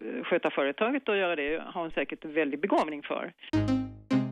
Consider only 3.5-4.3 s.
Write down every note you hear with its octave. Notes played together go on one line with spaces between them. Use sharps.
G#1 G#2 G#3 D#4
C4
C3 G#3 C4